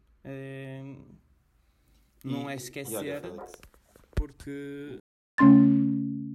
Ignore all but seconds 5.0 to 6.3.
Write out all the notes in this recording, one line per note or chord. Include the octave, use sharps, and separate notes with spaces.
C#3 A3 C#4 C6 A6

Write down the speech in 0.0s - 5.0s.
é, não e, é esquecer, olha, porque.